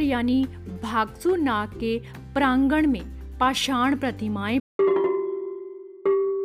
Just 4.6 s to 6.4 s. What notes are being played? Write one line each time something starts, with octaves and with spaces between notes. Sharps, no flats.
G4
F#4
F4
F#4
G4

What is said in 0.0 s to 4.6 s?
यानी भागसु नाग के प्रांगण में पाषाण प्रतिमाएँ